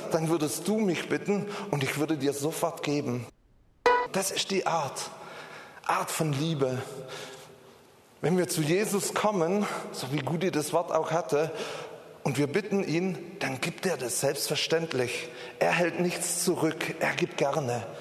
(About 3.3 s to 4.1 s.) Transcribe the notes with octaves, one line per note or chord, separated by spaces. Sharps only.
B4